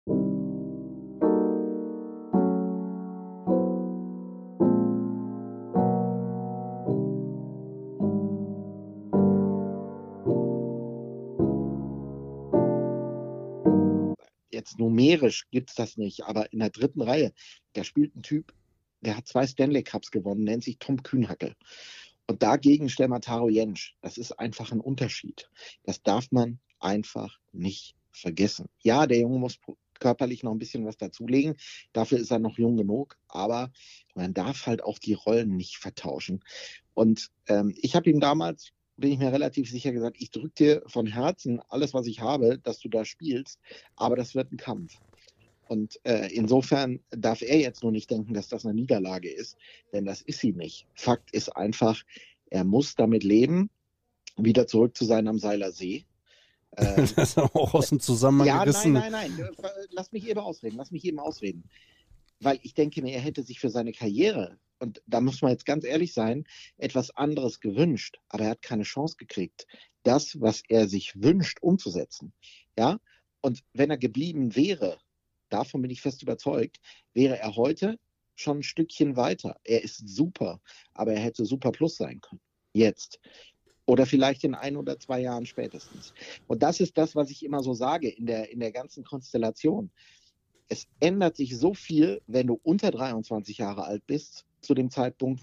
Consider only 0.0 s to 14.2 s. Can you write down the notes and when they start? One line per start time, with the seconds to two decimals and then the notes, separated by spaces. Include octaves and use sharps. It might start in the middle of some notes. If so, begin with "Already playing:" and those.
0.07 C2 C3 D#3 G3 C4
1.21 G3 A#3 D#4 F#4 A4
2.33 F#3 A3 C#4 F#4
3.47 F#3 B3 E4 A4 C5
4.60 A#2 F3 G#3 C4
5.74 B2 F#3 A#3
6.86 C3 D#3 G3
8.00 G#2 D#3 G3
9.13 G2 D3 G3 A#3
10.25 C3 F3 A#3 D4
11.39 C#2 C#3 E3 G#3
12.52 C3 F3 A3 D4 G4
13.65 G2 D#3 F#3 A#3 D#4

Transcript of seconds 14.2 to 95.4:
jetzt numerisch gibt's das nicht, aber in der dritten Reihe, da spielt ein Typ, der hat zwei Stanley Cups gewonnen, nennt sich Tom Kühnhacke. Und dagegen stellen wir Taro Jensch. Das ist einfach ein Unterschied. Das darf man einfach nicht vergessen. Ja, der Junge muss körperlich noch ein bisschen was dazulegen. Dafür ist er noch jung genug. Aber man darf halt auch die Rollen nicht vertauschen. Und ähm, ich habe ihm damals, bin ich mir relativ sicher gesagt, ich drücke dir von Herzen alles, was ich habe, dass du da spielst. Aber das wird ein Kampf. Und äh, insofern darf er jetzt nur nicht denken, dass das eine Niederlage ist, denn das ist sie nicht. Fakt ist einfach, er muss damit leben, wieder zurück zu sein am Seiler See. Äh, das ist auch aus dem Zusammenhang ja, gerissen. nein, nein, nein. Lass mich eben ausreden. Lass mich eben ausreden. Weil ich denke mir, er hätte sich für seine Karriere, und da muss man jetzt ganz ehrlich sein, etwas anderes gewünscht. Aber er hat keine Chance gekriegt, das, was er sich wünscht, umzusetzen. Ja. Und wenn er geblieben wäre, davon bin ich fest überzeugt, wäre er heute schon ein Stückchen weiter. Er ist super, aber er hätte super plus sein können. Jetzt. Oder vielleicht in ein oder zwei Jahren spätestens. Und das ist das, was ich immer so sage in der, in der ganzen Konstellation. Es ändert sich so viel, wenn du unter 23 Jahre alt bist, zu dem Zeitpunkt,